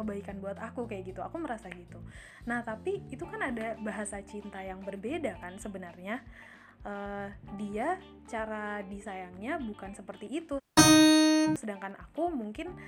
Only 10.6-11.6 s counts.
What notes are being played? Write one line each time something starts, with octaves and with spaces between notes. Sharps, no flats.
D#4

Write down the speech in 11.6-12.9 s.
sedangkan aku mungkin